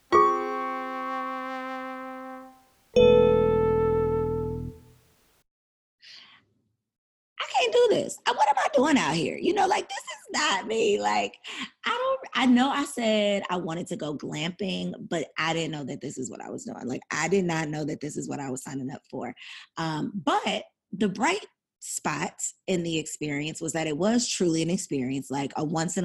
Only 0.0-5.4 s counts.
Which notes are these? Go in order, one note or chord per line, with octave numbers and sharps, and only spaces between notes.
C4 F4 G#4 C#6
E1 A3 A4 B4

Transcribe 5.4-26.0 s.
Can't do this. What am I doing out here? You know, like this is not me. Like, I don't, I know I said I wanted to go glamping, but I didn't know that this is what I was doing. Like, I did not know that this is what I was signing up for. Um, but the bright spots in the experience was that it was truly an experience, like a once in